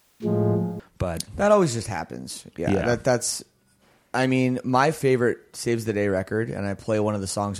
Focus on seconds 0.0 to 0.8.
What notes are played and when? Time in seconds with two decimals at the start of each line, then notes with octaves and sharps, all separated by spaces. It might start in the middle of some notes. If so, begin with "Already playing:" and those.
0.23 A2 F3 G#3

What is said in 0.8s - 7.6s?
But That always just happens. Yeah, Yeah. That, that's. I mean, my favorite Saves the Day record, and I play one of the songs